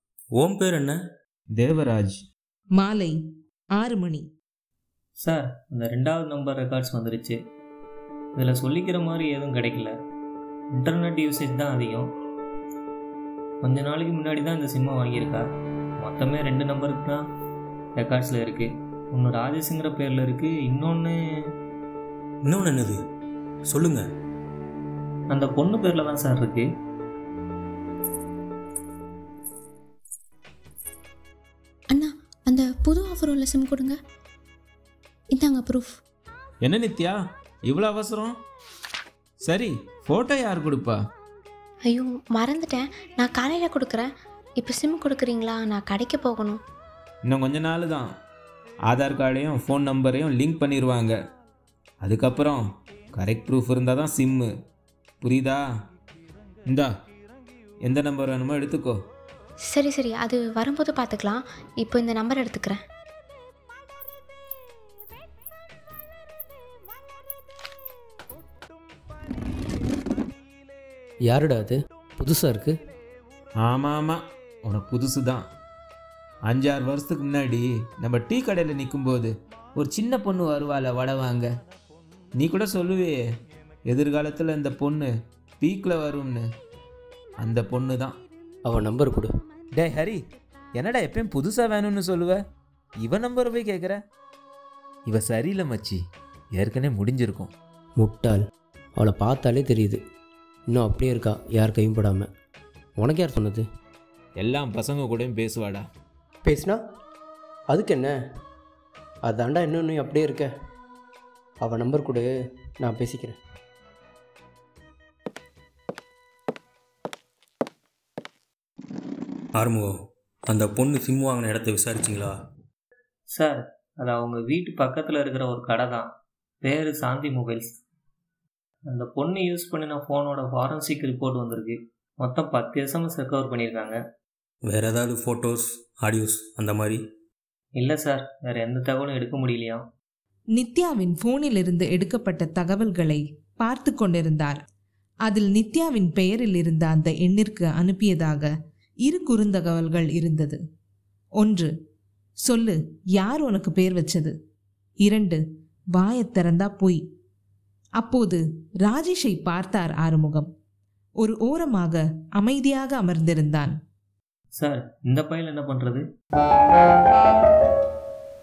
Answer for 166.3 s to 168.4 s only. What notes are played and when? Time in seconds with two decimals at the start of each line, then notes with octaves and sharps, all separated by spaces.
166.33 D3 F#5
166.51 G#5
166.69 F3 G#5
166.88 G5
167.06 A3 G5
167.25 E5
167.43 D#5
167.61 C#5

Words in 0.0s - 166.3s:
ஓம் பேர் என்ன? தேவராஜ். மாலை ஆறு மணி. சார் இந்த ரெண்டாவது நம்பர் ரெக்கார்ட்ஸ் வந்துருச்சு. இதில் சொல்லிக்கிற மாதிரி எதுவும் கிடைக்கல. இன்டர்நெட் யூசேஜ் தான் அதிகம். கொஞ்ச நாளைக்கு முன்னாடி தான் இந்த சிம்மை வாங்கியிருக்கா. மொத்தமே ரெண்டு நம்பருக்கு தான் ரெக்கார்ட்ஸில் இருக்குது ஒன்று ராஜேஷுங்கிற பேரில் இருக்குது இன்னொன்று இன்னொன்று என்னது? சொல்லுங்கள் அந்த பொண்ணு பேரில் தான் சார் இருக்குது அண்ணா அந்த புது ஆஃபர் உள்ள சிம் கொடுங்க. இந்தாங்க ப்ரூஃப் என்ன நித்யா? இவ்வளோ அவசரம்? சரி ஃபோட்டோ யார் கொடுப்பா? ஐயோ மறந்துட்டேன். நான் காலையில் கொடுக்குறேன். இப்போ சிம் கொடுக்குறீங்களா? நான் கடைக்கு போகணும். இன்னும் கொஞ்ச நாள் தான் ஆதார் கார்டையும் ஃபோன் நம்பரையும் லிங்க் பண்ணிடுவாங்க அதுக்கப்புறம் கரெக்ட் ப்ரூஃப் இருந்தால் தான் சிம்மு புரியுதா? இந்தா எந்த நம்பர் வேணுமோ எடுத்துக்கோ. சரி சரி. அது வரும்போது பார்த்துக்கலாம் இப்போ இந்த நம்பர் எடுத்துக்கிறேன். யாருடா அது? புதுசாக இருக்கு? ஆமாம் ஆமாம் உனக்கு புதுசு தான் அஞ்சாறு வருஷத்துக்கு முன்னாடி நம்ம டீ கடையில் நிற்கும்போது ஒரு சின்ன பொண்ணு வருவாள் வடை வாங்க. நீ கூட சொல்லுவே எதிர்காலத்தில் இந்த பொண்ணு பீக்கில் வரும்னு. அந்த பொண்ணு தான். அவன் நம்பர் கொடு. டே ஹரி என்னடா எப்பயும் புதுசாக வேணும்னு சொல்லுவ? இவ நம்பர் போய் கேட்குற இவ சரியில்லை மச்சி. ஏற்கனவே முடிஞ்சிருக்கும். முட்டாள். அவளை பார்த்தாலே தெரியுது. இன்னும் அப்படியே இருக்கா யார் கையும் படாமல் உனக்கு யார் சொன்னது? எல்லாம் பசங்க கூடயும் பேசுவாடா. பேசுனா? அதுக்கு என்ன? அதாண்டா இன்னும் நீ அப்படியே இருக்க. அவள் நம்பர் கொடு நான் பேசிக்கிறேன். ஆறுமுகம் அந்த பொண்ணு சிம் வாங்கின இடத்த விசாரிச்சிங்களா? சார் அது அவங்க வீட்டு பக்கத்தில் இருக்கிற ஒரு கடை தான். பேர் சாந்தி மொபைல்ஸ். அந்த பொண்ணு யூஸ் பண்ணின ஃபோனோட ஃபாரன்சிக் ரிப்போர்ட் வந்திருக்கு. மொத்தம் பத்து எஸ்எம்எஸ் ரெக்கவர் பண்ணியிருக்காங்க. வேறு ஏதாவது ஃபோட்டோஸ் ஆடியோஸ் அந்த மாதிரி? இல்லை சார் வேறு எந்த தகவலும் எடுக்க முடியலையா? நித்யாவின் போனிலிருந்து எடுக்கப்பட்ட தகவல்களை பார்த்து கொண்டிருந்தார் அதில் நித்யாவின் பெயரில் இருந்த அந்த எண்ணிற்கு அனுப்பியதாக இரு குறுந்தகவல்கள் இருந்தது. ஒன்று சொல்லு யார் உனக்கு பேர் வச்சது? இரண்டு வாயத் திறந்தா பொய். அப்போது ராஜேஷை பார்த்தார் ஆறுமுகம். ஒரு ஓரமாக அமைதியாக அமர்ந்திருந்தான். சார் இந்த பையன் என்ன பண்ணுறது